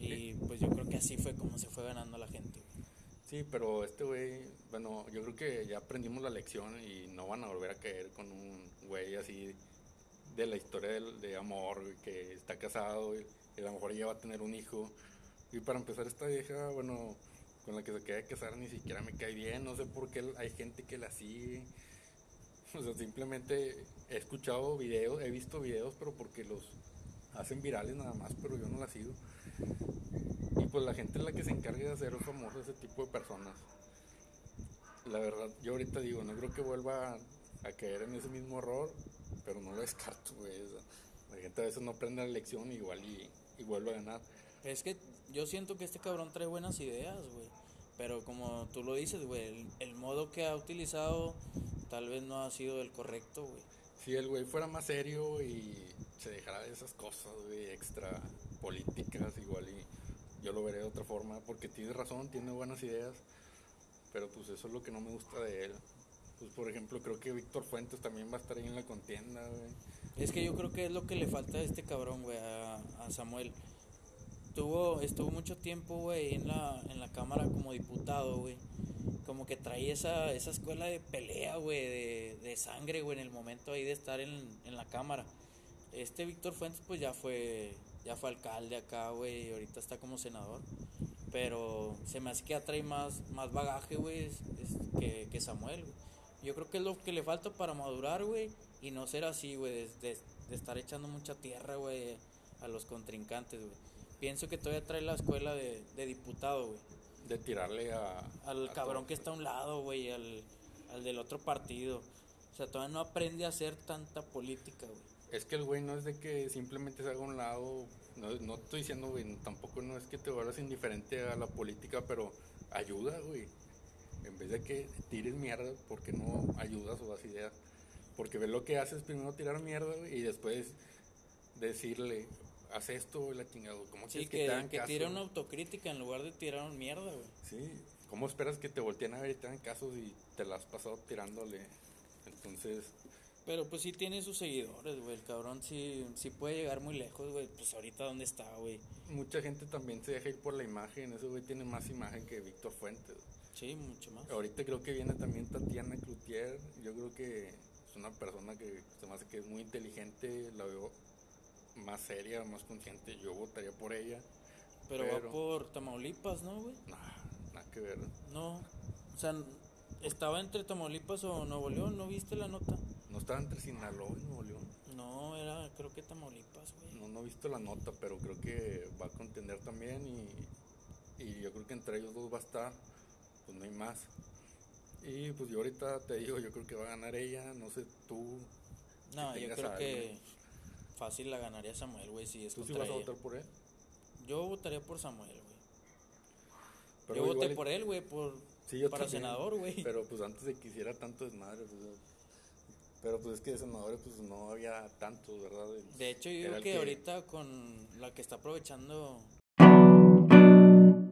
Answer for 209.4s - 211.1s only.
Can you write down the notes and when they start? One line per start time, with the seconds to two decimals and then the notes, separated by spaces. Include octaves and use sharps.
209.60 E2 D3 F#3 B3 D4
210.31 B2 F#3 D4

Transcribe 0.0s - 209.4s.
Y pues yo creo que así fue como se fue ganando la gente, güey. Sí, pero este güey, bueno, yo creo que ya aprendimos la lección y no van a volver a caer con un güey así de la historia del- de, amor, que está casado y, y a lo mejor ya va a tener un hijo. Y para empezar, esta vieja, bueno, con la que se queda de casar ni siquiera me cae bien, no sé por qué hay gente que la sigue. O sea, simplemente he escuchado videos, he visto videos, pero porque los hacen virales nada más, pero yo no la sigo. Y pues la gente la que se encarga de hacer famoso ese tipo de personas. La verdad, yo ahorita digo, no creo que vuelva a, caer en ese mismo error, pero no lo descarto, güey. la gente a veces no aprende la lección igual y vuelve a ganar. Es que yo siento que este cabrón trae buenas ideas, güey. Pero como tú lo dices, güey, el, el modo que ha utilizado tal vez no ha sido el correcto, güey. Si el güey fuera más serio y se dejara de esas cosas, güey, extra políticas, igual y yo lo veré de otra forma, porque tiene razón, tiene buenas ideas, pero pues eso es lo que no me gusta de él. Pues por ejemplo, creo que Víctor Fuentes también va a estar ahí en la contienda, güey. Es que yo creo que es lo que le falta a este cabrón, güey, a, a Samuel. Tuvo, estuvo mucho tiempo, güey, en la, en la Cámara como diputado, güey. Como que traía esa, esa escuela de pelea, güey, de, de sangre, güey, en el momento ahí de estar en, en la Cámara. Este Víctor Fuentes, pues ya fue, ya fue alcalde acá, güey, y ahorita está como senador. Pero se me hace que atrae más, más bagaje, güey, que, que Samuel, güey. Yo creo que es lo que le falta para madurar, güey, y no ser así, güey, de, de- de estar echando mucha tierra, güey, a los contrincantes, güey. Pienso que todavía trae la escuela de, de diputado, güey. De tirarle a... Al a cabrón todo. que está a un lado, güey, al, al del otro partido. O sea, todavía no aprende a hacer tanta política, güey. Es que el güey no es de que simplemente se haga a un lado. No, no estoy diciendo, güey, tampoco no es que te vuelvas indiferente a la política, pero ayuda, güey. En vez de que tires mierda, porque no ayudas o das ideas? Porque ves lo que haces, primero tirar mierda, güey, y después decirle, haz esto, la chingada. ¿Cómo Sí, quieres que, te que caso, tire güey? una autocrítica en lugar de tirar un mierda, güey. Sí, ¿cómo esperas que te volteen a ver y te hagan caso si te la has pasado tirándole? Entonces, Pero pues sí tiene sus seguidores, güey. El cabrón sí, sí puede llegar muy lejos, güey. Pues ahorita dónde está, güey. mucha gente también se deja ir por la imagen. Ese güey tiene más imagen que Víctor Fuentes. Sí, mucho más. Ahorita creo que viene también Tatiana Cloutier. Yo creo que es una persona que se me hace que es muy inteligente. La veo más seria, más consciente. Yo votaría por ella. Pero, pero- va por Tamaulipas, ¿no, güey? Nah, nada que ver. No. O sea, estaba entre Tamaulipas o Nuevo León, ¿no viste la nota? No estaba entre Sinaloa y Nuevo León. No, era creo que Tamaulipas, güey. No, no he visto la nota, pero creo que va a contender también. Y, y yo creo que entre ellos dos va a estar. Pues no hay más. Y pues yo ahorita te digo, yo creo que va a ganar ella. No sé tú. No, yo creo que fácil la ganaría Samuel, güey, si es ¿Tú sí vas a votar por él? Yo votaría por Samuel, güey. Pero Yo voté por él, güey, por Sí, yo para también, senador, güey. Pero pues antes de que hiciera tanto desmadre, pues, pero pues es que de senadores pues no había tantos, ¿verdad? De hecho, yo digo el que, ahorita con la que está aprovechando